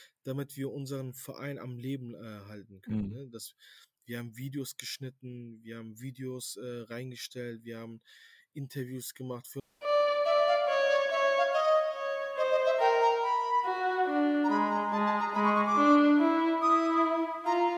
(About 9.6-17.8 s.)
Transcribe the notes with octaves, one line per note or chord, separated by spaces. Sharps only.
D5
D5 E5
F5
C#5 D#5
D5
C#5 E5
F5
D#5
C#5
C5 D#5
D#5
E5
A#4 G5
A#5
B5
F#4
D4
A#5
G#3 B5
A#5
G#3 A5
A5
A#5
G#3 B5
C#6
C#6
D6
D4
E4
E4 D#6
F4 A#5